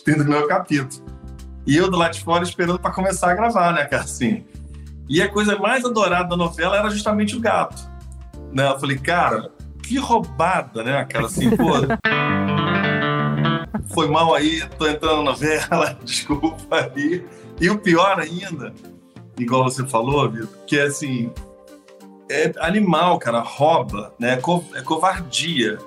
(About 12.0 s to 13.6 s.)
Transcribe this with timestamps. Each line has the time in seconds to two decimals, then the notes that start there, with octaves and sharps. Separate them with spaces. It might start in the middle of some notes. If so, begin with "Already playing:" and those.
12.05 A3
12.12 D3 B3
12.29 G2
12.48 D3
12.58 E3
12.66 G2 F3
12.75 G3
12.83 D3 A3
13.02 D3
13.19 D2
13.38 D2
13.45 E3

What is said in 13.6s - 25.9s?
foi mal aí, tô entrando na novela, desculpa aí. E o pior ainda, igual você falou, Vitor, que é assim, é animal, cara, rouba, né? É covardia,